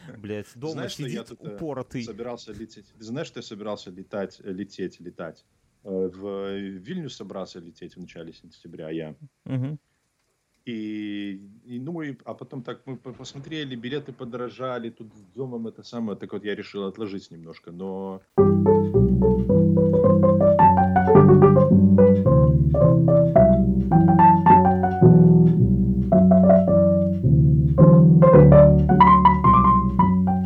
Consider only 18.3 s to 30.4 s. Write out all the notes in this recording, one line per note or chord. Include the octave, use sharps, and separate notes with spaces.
G2 E3 G4
A4
C2 B2 F#3 G4
A4
G2 E3 B4
B4
B4
G2 E3 C5
C5
D5
F#2 F#3 A5
G5
F#5
A4
G2 D3 F#3 G4
F#4
G4
C5
G2 F#3
B4
D2 C3 E3 C5
D5
E2 C3 E3 C5
D5
C2 B2 F#3 E5
F#2 E3 G5
G5
A5
F#2 F#3 A5
G5
F#5
E2 B2 F#3
C2 B2 F#3
F#2 F#3 E5
E5
D5
E5
F#2 E3 D5
D2 C3 E3
E2 D3 F#3 C5
C5
D2 D3 F#3 B4
D5
D2 D3 F#3 F#5
B5
C6
B5
C2 B2 F#3 C6
D6
C6
F#2 F#3 B5
G5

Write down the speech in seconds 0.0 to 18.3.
блядь, дома сидит упоротый. Собирался лететь. Ты знаешь, что я собирался летать, лететь, летать? В Вильнюс собрался лететь в начале сентября, я. Угу. И, и, ну, и, а потом так мы посмотрели, билеты подорожали, тут с домом это самое, так вот я решил отложить немножко, но...